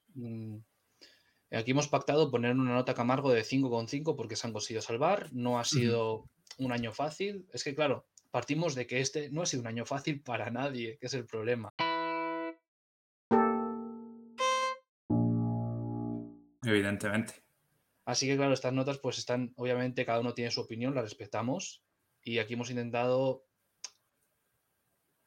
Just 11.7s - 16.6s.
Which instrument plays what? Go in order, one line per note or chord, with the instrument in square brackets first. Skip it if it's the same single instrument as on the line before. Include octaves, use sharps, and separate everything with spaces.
[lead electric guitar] E4 B4
[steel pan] A#3 G4 A4
[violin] C5
[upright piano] A#1